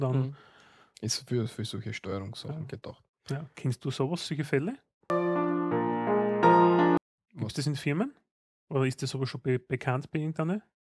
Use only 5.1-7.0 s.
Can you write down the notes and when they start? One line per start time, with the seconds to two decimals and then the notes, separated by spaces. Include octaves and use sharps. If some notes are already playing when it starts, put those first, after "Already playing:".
Already playing: F3 D5 D6
5.36 D4
5.71 A#2
6.07 G#3
6.43 F3 A#4 A#5
6.79 D4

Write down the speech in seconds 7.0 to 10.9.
Gibt es das in Firmen? Oder ist das sogar schon be bekannt bei irgendeiner